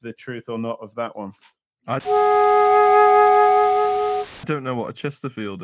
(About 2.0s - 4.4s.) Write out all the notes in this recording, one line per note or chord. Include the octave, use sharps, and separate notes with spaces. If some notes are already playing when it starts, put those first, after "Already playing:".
G#4 F#5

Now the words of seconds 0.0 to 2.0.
the truth or not of that one? I